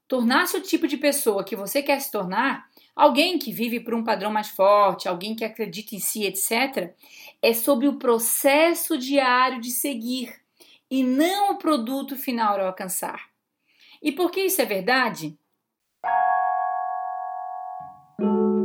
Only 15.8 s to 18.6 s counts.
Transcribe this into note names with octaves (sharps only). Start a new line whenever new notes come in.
F5 F#5 G#5 A#5 C#6 G#6
G#3 F#4 A4